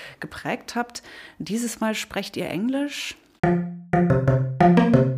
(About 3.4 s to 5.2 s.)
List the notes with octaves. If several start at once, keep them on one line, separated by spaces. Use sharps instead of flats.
F3
F3
C3
C3
F3
A#3
C3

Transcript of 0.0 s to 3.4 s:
geprägt habt. Dieses Mal sprecht ihr Englisch